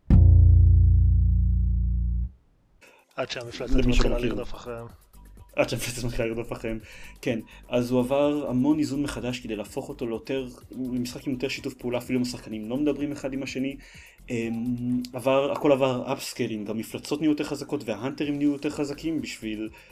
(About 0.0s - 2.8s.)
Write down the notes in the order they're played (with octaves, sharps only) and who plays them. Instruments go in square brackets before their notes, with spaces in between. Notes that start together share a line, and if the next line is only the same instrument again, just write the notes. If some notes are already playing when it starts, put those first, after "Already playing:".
[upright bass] A#1 F2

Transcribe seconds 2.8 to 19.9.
עד שהמפלצת מתחילה. לרדוף אחריהם. עד שהמפלצת מתחילה לרדוף אחריהם. כן, אז הוא עבר המון איזון מחדש כדי להפוך אותו ליותר, למשחק עם יותר שיתוף פעולה, אפילו אם השחקנים לא מדברים אחד עם השני. אמ, עבר, הכל עבר upscaling, המפלצות נהיו יותר חזקות וההאנטרים נהיו יותר חזקים בשביל